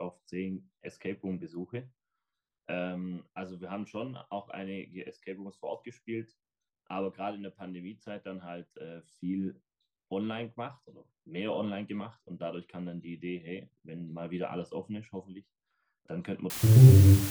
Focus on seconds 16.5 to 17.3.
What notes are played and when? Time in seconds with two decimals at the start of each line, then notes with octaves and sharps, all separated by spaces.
16.63 A2
16.76 C3
16.88 G2
17.01 G2